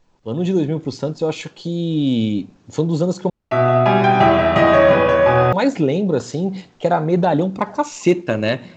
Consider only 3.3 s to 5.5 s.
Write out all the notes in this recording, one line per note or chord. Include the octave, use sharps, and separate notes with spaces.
B2 E5
E5
G3 G#5
G5
E2 E5
E5
E2 D#5
C#5
E2 B4
C#5
B2 G#5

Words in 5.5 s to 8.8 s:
mais lembro, assim, que era medalhão pra caceta, né?